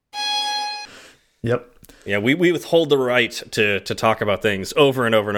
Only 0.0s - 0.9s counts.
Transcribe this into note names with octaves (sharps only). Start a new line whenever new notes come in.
G#5